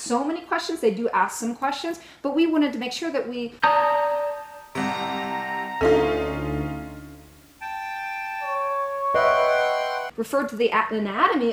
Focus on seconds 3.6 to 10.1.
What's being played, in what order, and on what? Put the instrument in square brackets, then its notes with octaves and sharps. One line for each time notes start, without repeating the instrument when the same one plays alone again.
[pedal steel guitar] D5 A5 A#5 D#6 G6
[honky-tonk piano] C2 C3 [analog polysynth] A#5
[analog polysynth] D2 [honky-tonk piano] C#4 D#4 F4 [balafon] A4
[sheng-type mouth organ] G5 A5
[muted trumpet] C#5
[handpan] B4 E5 [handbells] D#5 [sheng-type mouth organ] F#5 G5 C6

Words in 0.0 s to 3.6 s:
so many questions. They do ask some questions but we wanted to make sure that we